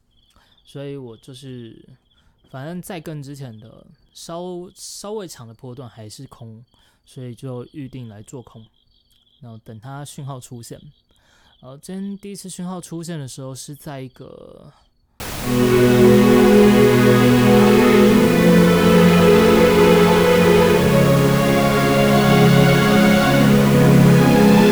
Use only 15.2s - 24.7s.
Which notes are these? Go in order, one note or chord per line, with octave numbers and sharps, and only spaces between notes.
B2 G#3 B3 F#4
G#4
G#4
A4
F#2 F3 A3 B4
A4
G#4
G#4
G#4
A4
F2 C#3 G#3 C#5
F5
F#5
F2 C#3 G#3 B3
G#5
A5